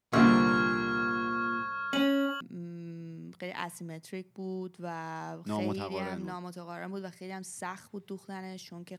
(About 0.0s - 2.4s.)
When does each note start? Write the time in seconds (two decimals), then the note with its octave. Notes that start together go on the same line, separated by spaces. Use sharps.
0.13 C2 A#2 D3 E5 C#6 F6 G#6
1.93 C#4 F#7